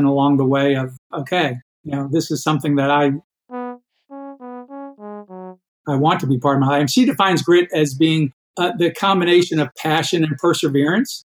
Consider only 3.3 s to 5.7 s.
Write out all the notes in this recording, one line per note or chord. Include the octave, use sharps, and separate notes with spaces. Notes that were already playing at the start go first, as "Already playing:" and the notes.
B3
C#4
B3
C#4
G#3
F#3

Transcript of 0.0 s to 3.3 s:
along the way of, okay, you know, this is something that I,